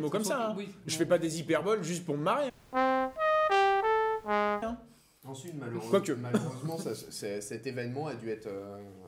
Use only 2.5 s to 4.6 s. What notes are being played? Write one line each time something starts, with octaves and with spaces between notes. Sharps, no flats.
C4
D#5
G4
A4
G#3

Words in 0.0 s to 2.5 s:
mots comme ça, hein. oui, Je fais pas des hyperboles juste pour me marrer.